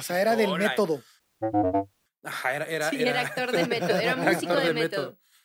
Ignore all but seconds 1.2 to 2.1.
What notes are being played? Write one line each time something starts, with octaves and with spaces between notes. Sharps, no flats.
A2
G#2
F#2
G2